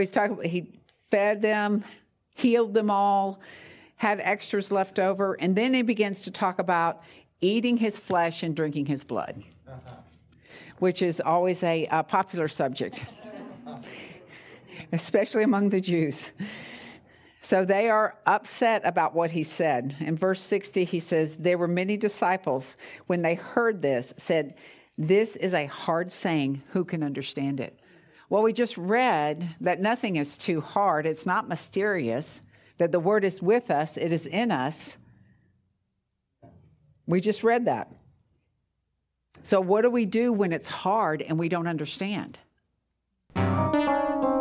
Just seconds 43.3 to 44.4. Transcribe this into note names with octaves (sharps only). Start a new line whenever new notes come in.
G2 C3 F#3
D#4 D6
D4
C#4
C4